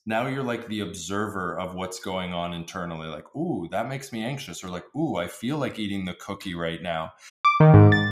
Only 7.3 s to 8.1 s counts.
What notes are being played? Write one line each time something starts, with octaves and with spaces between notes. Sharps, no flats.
D6
D#3
G#2
A6